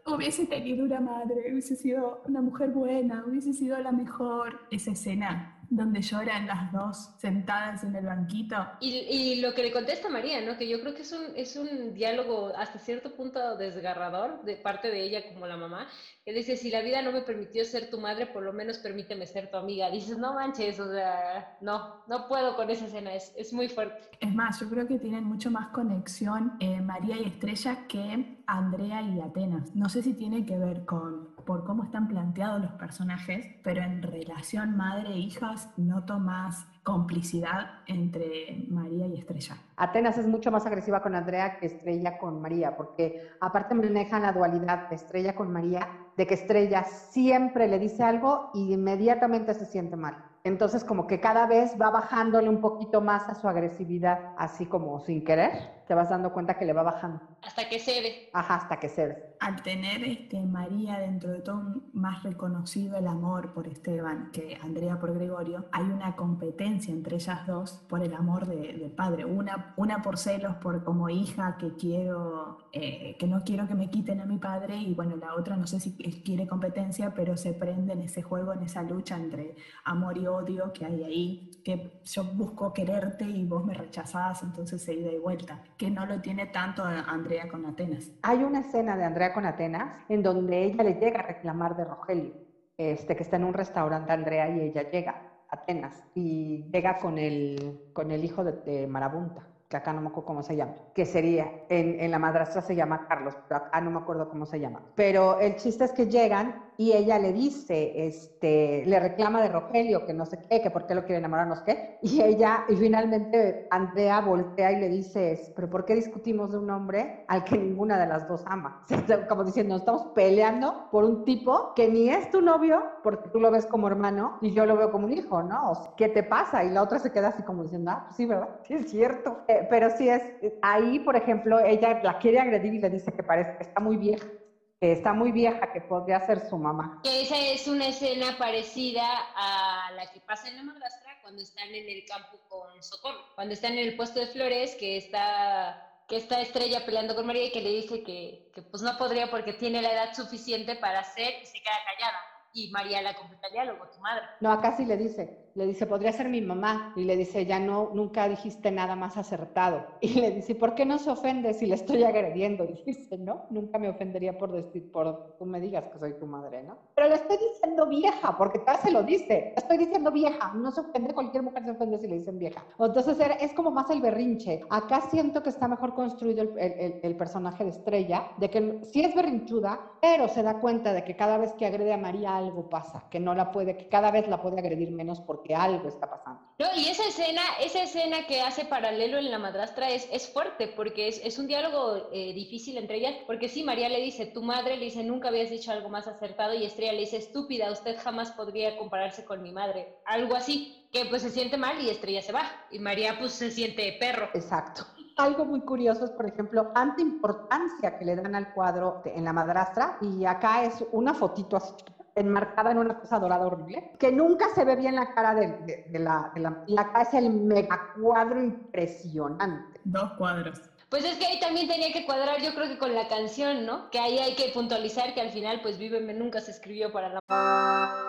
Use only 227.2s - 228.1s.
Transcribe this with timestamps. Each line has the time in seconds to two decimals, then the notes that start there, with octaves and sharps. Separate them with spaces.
227.30 G3 C4 E6